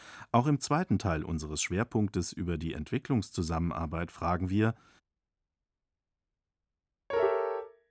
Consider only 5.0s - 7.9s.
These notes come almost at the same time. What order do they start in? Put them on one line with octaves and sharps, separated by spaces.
C#5 A#4 A4 E5 G4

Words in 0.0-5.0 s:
Auch im zweiten Teil unseres Schwerpunktes über die Entwicklungszusammenarbeit fragen wir,